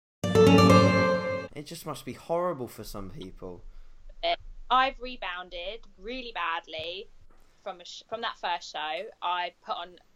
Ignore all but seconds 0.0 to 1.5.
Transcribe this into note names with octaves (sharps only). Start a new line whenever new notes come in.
D5
A4
C#4
D5
C5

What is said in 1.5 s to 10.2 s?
It just must be horrible for some people. I've rebounded really badly from a sh- from that first show. I put on